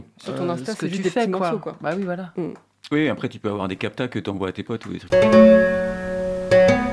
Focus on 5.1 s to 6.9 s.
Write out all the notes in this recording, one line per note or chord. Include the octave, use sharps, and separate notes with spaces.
F#3
A3
F#3
F#3
B3